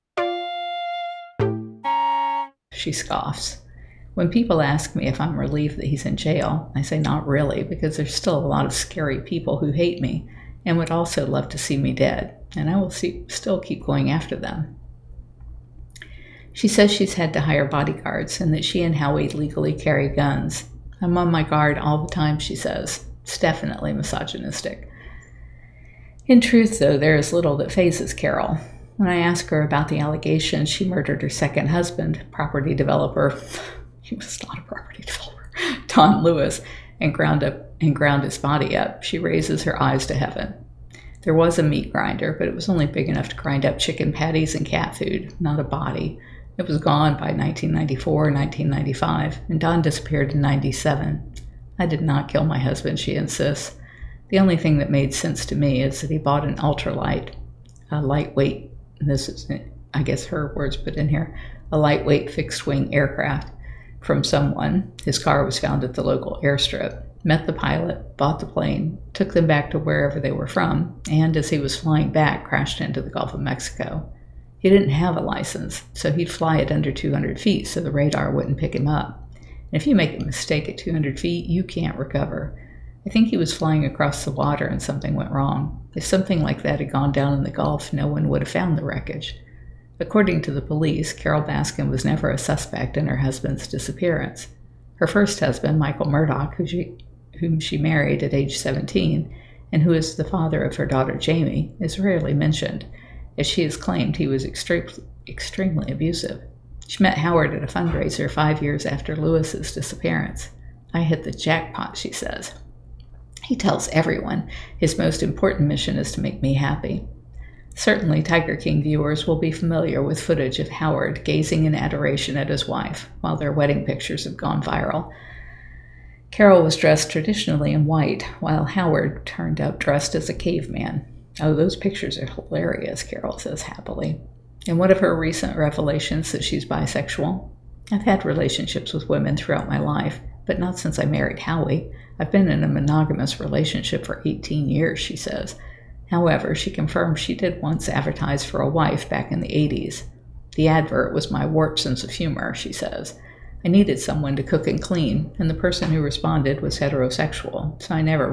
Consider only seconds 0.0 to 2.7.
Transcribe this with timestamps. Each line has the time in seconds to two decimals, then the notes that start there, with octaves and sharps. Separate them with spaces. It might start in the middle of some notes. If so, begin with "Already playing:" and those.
0.17 F4 D5 F5
1.40 A2 G4
1.85 C#4 A#5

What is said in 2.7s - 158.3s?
she scoffs. When people ask me if I'm relieved that he's in jail, I say not really, because there's still a lot of scary people who hate me and would also love to see me dead and I will see, still keep going after them. She says she's had to hire bodyguards and that she and Howie legally carry guns. I'm on my guard all the time, she says. It's definitely misogynistic. In truth, though, there is little that fazes Carole. When I ask her about the allegation she murdered her second husband, property developer, he was not a property developer, Don Lewis, and ground up and ground his body up, she raises her eyes to heaven. There was a meat grinder, but it was only big enough to grind up chicken patties and cat food, not a body. It was gone by 1994 1995, and Don disappeared in 97. I did not kill my husband, she insists. The only thing that made sense to me is that he bought an ultralight, a lightweight, this is, I guess, her words put in here, a lightweight fixed wing aircraft from someone. His car was found at the local airstrip met the pilot, bought the plane, took them back to wherever they were from, and as he was flying back, crashed into the Gulf of Mexico. He didn't have a license, so he'd fly at under 200 feet so the radar wouldn't pick him up. And if you make a mistake at 200 feet, you can't recover. I think he was flying across the water and something went wrong. If something like that had gone down in the Gulf, no one would have found the wreckage. According to the police, Carole Baskin was never a suspect in her husband's disappearance. Her first husband, Michael Murdock, who she, whom she married at age 17 and who is the father of her daughter Jamie, is rarely mentioned, as she has claimed he was extre- extremely abusive. She met Howard at a fundraiser five years after Lewis's disappearance. I hit the jackpot, she says. He tells everyone his most important mission is to make me happy. Certainly, Tiger King viewers will be familiar with footage of Howard gazing in adoration at his wife while their wedding pictures have gone viral, Carole was dressed traditionally in white, while Howard turned out dressed as a caveman. Oh, those pictures are hilarious, Carole says happily. In one of her recent revelations that she's bisexual, I've had relationships with women throughout my life, but not since I married Howie. I've been in a monogamous relationship for 18 years, she says. However, she confirms she did once advertise for a wife back in the 80s. The advert was my warped sense of humor, she says. I needed someone to cook and clean, and the person who responded was heterosexual, so I never